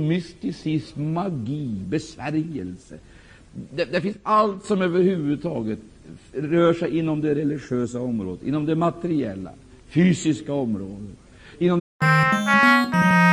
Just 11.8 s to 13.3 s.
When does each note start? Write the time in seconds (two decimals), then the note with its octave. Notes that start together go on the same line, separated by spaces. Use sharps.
12.02 D#3 C4
12.32 G#3
12.47 C#4
12.63 B3
12.94 F3 D#4
13.02 F#3
13.11 F3